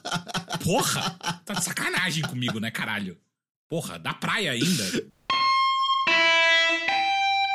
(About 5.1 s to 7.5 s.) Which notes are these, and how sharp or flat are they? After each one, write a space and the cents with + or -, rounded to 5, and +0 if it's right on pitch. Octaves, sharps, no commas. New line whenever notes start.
C6 +35
E4 +5
G5 +5